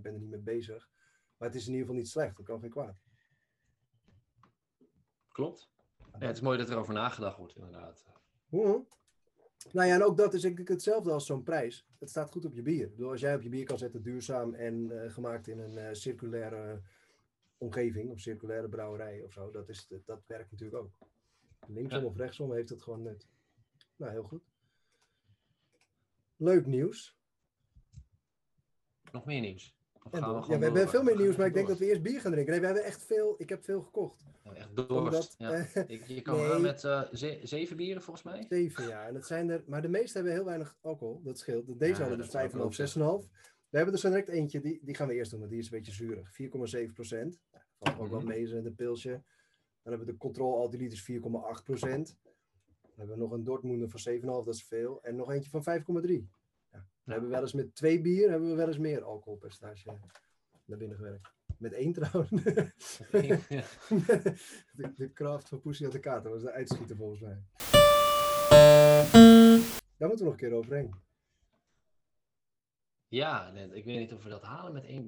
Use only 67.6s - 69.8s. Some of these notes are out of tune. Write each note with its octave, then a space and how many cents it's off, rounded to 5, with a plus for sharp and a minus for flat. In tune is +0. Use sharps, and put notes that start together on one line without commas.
D5 -5
D3 +20
A#3 -40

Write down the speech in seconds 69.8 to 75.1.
Daar moeten we nog een keer overheen. Ja, ik weet niet of we dat halen met één.